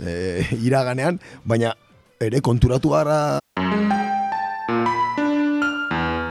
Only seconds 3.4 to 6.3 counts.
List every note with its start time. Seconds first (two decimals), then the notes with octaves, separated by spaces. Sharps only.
3.57 F#2
3.72 G#3
3.91 G5
4.32 A5
4.68 A#2
4.86 B5
5.18 D4
5.62 F6
5.91 E2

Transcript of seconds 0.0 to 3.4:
E, iraganean, baina ere konturatu gara,